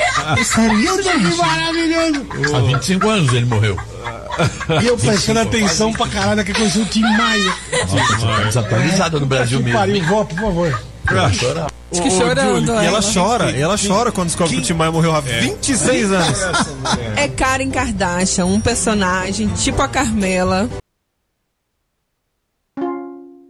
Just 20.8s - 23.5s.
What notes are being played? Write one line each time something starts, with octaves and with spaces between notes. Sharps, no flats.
C#4 F4